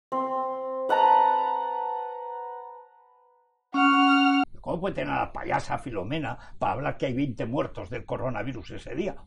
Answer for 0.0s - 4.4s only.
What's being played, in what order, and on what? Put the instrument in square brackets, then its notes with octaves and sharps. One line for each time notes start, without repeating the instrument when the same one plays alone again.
[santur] C4
B4 F#5 A5 A#5
[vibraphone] C#4 [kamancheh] F#5 F6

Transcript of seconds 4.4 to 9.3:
¿Cómo puede tener a la payasa Filomena para hablar que hay 20 muertos del coronavirus ese día?